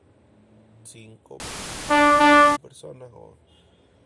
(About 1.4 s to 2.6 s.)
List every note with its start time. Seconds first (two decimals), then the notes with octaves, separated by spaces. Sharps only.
1.90 D4
2.20 D4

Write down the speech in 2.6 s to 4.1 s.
personas o